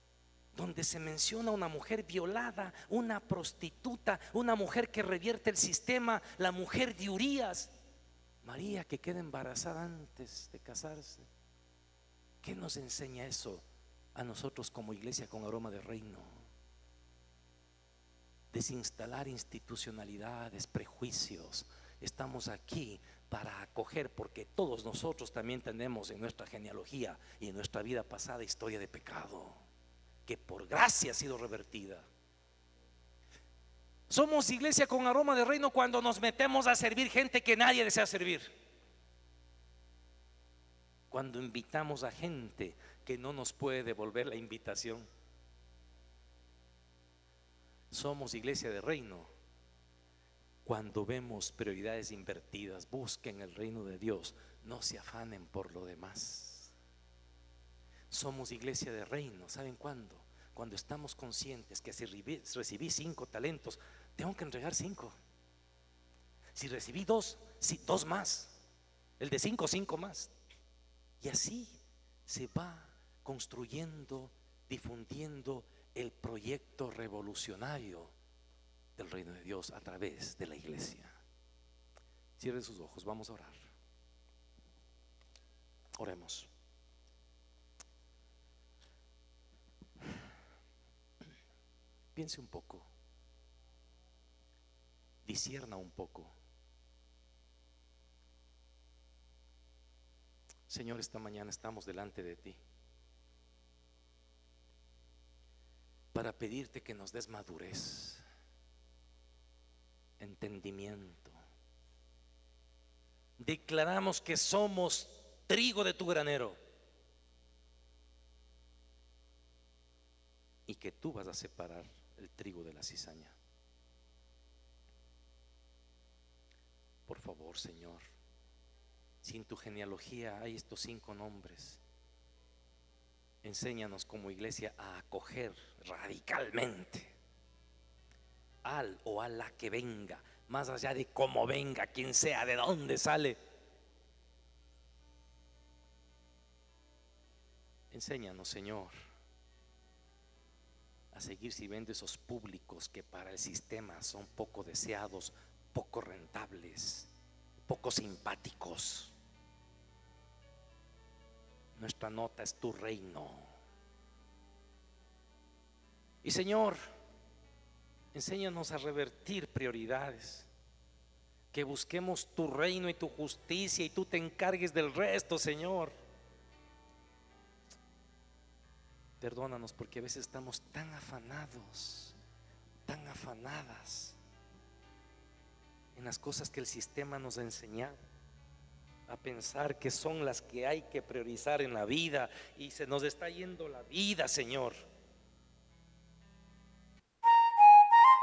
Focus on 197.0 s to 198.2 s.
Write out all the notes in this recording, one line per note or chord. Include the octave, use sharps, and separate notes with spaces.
A#5
G#5
A#5
C6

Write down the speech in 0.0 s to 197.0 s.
donde se menciona una mujer violada, una prostituta, una mujer que revierte el sistema, la mujer de Urias, María que queda embarazada antes de casarse. ¿Qué nos enseña eso a nosotros como iglesia con aroma de reino? Desinstalar institucionalidades, prejuicios. Estamos aquí para acoger porque todos nosotros también tenemos en nuestra genealogía y en nuestra vida pasada historia de pecado que por gracia ha sido revertida. Somos iglesia con aroma de reino cuando nos metemos a servir gente que nadie desea servir cuando invitamos a gente que no nos puede devolver la invitación. Somos iglesia de reino cuando vemos prioridades invertidas. Busquen el reino de Dios, no se afanen por lo demás. Somos iglesia de reino, ¿saben cuándo? Cuando estamos conscientes que si recibí cinco talentos, tengo que entregar cinco. Si recibí dos, sí, dos más. El de cinco, cinco más. Y así se va construyendo, difundiendo el proyecto revolucionario del reino de Dios a través de la iglesia. Cierren sus ojos, vamos a orar. Oremos. Piense un poco, disierna un poco. Señor, esta mañana estamos delante de ti. para pedirte que nos des madurez, entendimiento. Declaramos que somos trigo de tu granero y que tú vas a separar el trigo de la cizaña. Por favor, Señor, si en tu genealogía hay estos cinco nombres, enséñanos como iglesia a acoger radicalmente al o a la que venga, más allá de cómo venga, quién sea, de dónde sale. Enséñanos, Señor, seguir sirviendo esos públicos que para el sistema son poco deseados, poco rentables, poco simpáticos. Nuestra nota es tu reino. Y Señor, enséñanos a revertir prioridades. Que busquemos tu reino y tu justicia y tú te encargues del resto, Señor. Perdónanos porque a veces estamos tan afanados, tan afanadas en las cosas que el sistema nos ha enseñado a pensar que son las que hay que priorizar en la vida y se nos está yendo la vida, Señor.